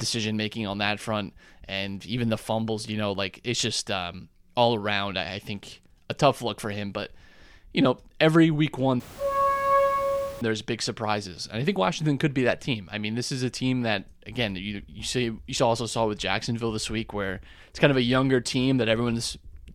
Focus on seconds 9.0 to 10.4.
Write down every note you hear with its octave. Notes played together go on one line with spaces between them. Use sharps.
C#5